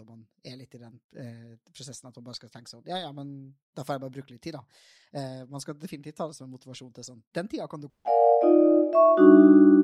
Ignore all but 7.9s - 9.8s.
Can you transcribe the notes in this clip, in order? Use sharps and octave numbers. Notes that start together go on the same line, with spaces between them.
A#4 D5 F5 F#5 G#5
D#4 F4 D5 D#5
E5 C#6
G3 D4 D#4 F#4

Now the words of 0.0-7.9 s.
og man er litt i den eh, prosessen at man bare skal tenke sånn Ja, ja, men da får jeg bare bruke litt tid, da. Eh, man skal definitivt ta det som en motivasjon til sånn Den tida kan du